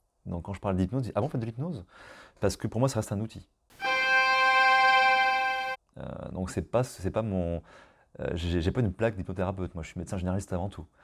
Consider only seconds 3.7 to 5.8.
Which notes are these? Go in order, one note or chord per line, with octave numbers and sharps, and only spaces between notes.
C5 G5